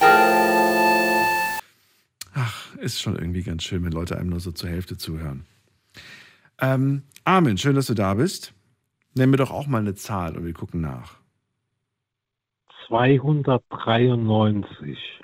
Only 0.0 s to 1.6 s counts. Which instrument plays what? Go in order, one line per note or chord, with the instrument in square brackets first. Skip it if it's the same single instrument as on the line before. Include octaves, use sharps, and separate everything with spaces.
[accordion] A2 F3 [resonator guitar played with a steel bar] G#4 A#4 G5 [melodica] A5